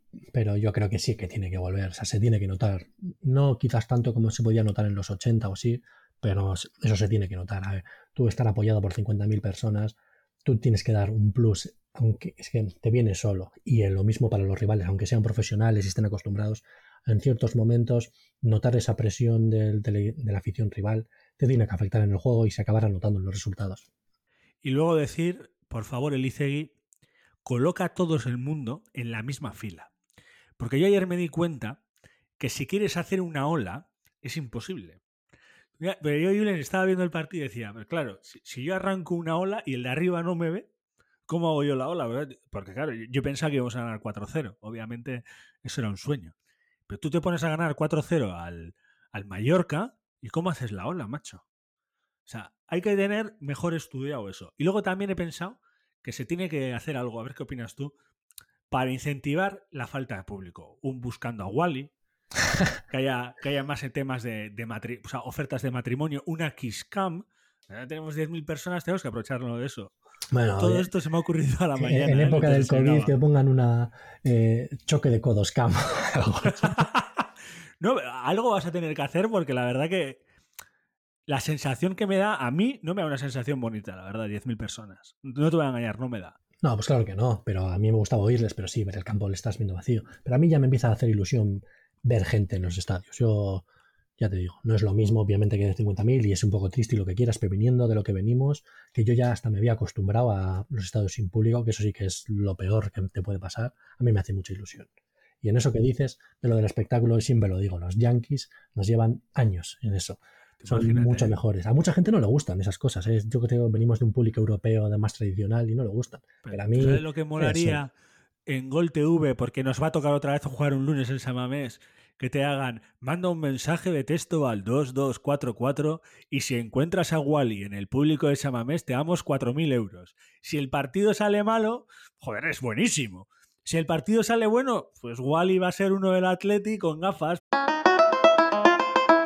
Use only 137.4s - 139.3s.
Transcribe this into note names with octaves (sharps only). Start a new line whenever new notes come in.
C#4
D#4
F#4
E5
C5
E5
E4
G#3
F4
C5
C5
E4